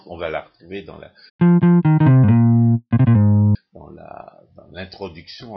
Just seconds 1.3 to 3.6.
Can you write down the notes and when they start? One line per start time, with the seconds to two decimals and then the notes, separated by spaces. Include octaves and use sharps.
1.41 F3
1.63 F3
1.85 D#3
2.00 D#3
2.06 C3
2.23 G#2
2.28 A#2
2.93 A#2
2.99 C3
3.07 A#2
3.15 G#2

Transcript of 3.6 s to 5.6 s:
dans la, dans l'introduction